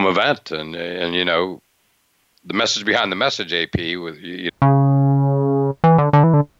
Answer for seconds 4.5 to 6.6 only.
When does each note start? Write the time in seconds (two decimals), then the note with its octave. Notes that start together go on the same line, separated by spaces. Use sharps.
4.62 C#3
5.84 E3
5.98 D3
6.13 D3
6.24 E3
6.34 D3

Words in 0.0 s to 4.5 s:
event, and and you know, the message behind the message, AP, was you